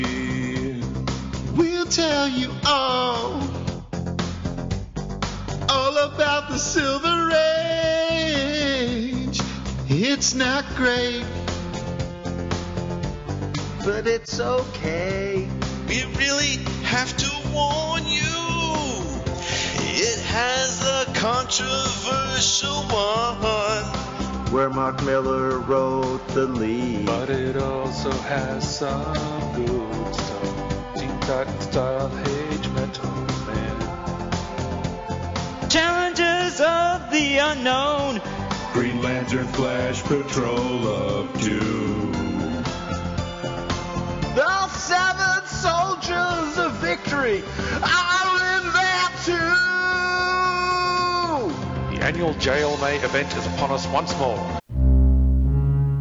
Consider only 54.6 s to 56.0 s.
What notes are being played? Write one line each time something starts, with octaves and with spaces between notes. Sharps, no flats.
C2
C#3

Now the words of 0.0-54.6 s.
We'll tell you all, all about the Silver Age. It's not great, but it's okay. We really have to warn you. It has a controversial one where Mark Millar wrote the lead. But it also has some good stuff. Teen Titan style Age Metal Man. Challengers of the unknown. Green Lantern Flash Patrol of Doom. The Seven Soldiers of Victory are in there too annual JL May event is upon us once more.